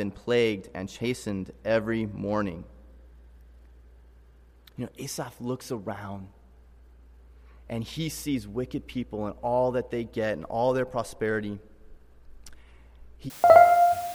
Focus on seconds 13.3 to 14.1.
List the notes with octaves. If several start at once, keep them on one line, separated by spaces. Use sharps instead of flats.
F5
E5
F5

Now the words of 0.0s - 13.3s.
been plagued and chastened every morning. You know, Asaph looks around and he sees wicked people and all that they get and all their prosperity. He